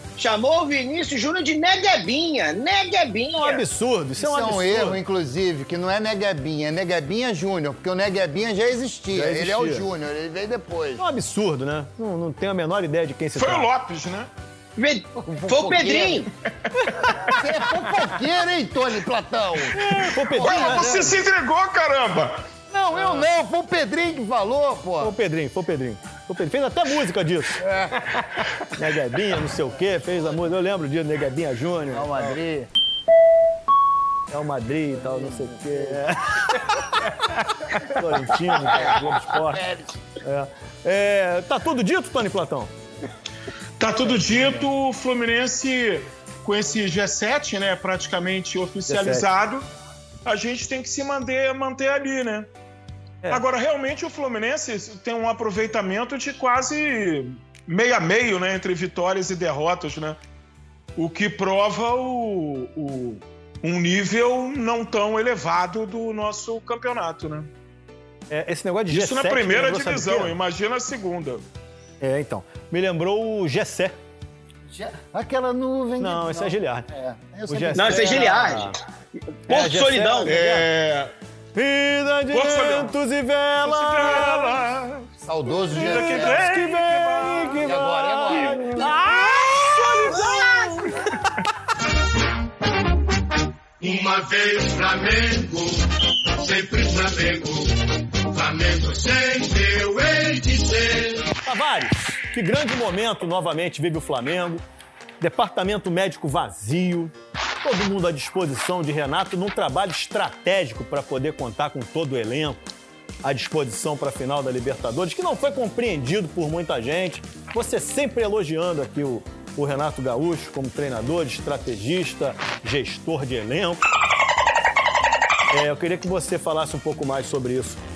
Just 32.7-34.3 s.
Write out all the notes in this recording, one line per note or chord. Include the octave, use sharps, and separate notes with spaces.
G7
E5
C#6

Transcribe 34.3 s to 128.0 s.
É o Madrid e tal, não sei o quê. É. Florentino, tal, Globo Esporte. É. É, tá tudo dito, Tony Platão? Tá tudo dito, o Fluminense com esse G7, né, praticamente oficializado, a gente tem que se manter, manter ali, né? É. Agora, realmente, o Fluminense tem um aproveitamento de quase meio a meio, né, entre vitórias e derrotas, né? O que prova o, o- um nível não tão elevado do nosso campeonato, né? É, esse negócio de G7... Isso na primeira o divisão, quê? imagina a segunda. É, então. Me lembrou o Gessé. Aquela nuvem. Não, que- esse é Giliard. É, Não, esse é era- Giliard. Porto Gessé Solidão. É. Vida de ventos e velas. Saudoso Vida que vem. Que vem, que E agora, e agora? Ah, solidão! Uma vez Flamengo, sempre Flamengo. Flamengo sempre eu hei de ser. Tavares, que grande momento novamente vive o Flamengo. Departamento médico vazio. Todo mundo à disposição de Renato num trabalho estratégico para poder contar com todo o elenco à disposição para a final da Libertadores, que não foi compreendido por muita gente. Você sempre elogiando aqui o, o Renato Gaúcho como treinador, estrategista, gestor de elenco. É, eu queria que você falasse um pouco mais sobre isso